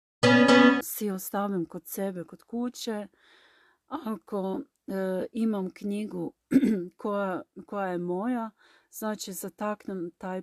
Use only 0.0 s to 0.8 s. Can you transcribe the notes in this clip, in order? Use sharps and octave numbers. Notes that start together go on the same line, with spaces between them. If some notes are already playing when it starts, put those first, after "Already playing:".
B3 C#4
B3 C#4